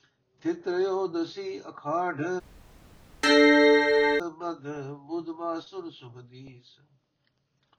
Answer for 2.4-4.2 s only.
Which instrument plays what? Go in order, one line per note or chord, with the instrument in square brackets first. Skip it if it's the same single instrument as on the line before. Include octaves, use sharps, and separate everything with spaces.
[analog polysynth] D4 A4 G6 A#6 C7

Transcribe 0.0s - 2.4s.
ਥਿਤਰਯੋ ਦਸੀ ਅਖਾੜ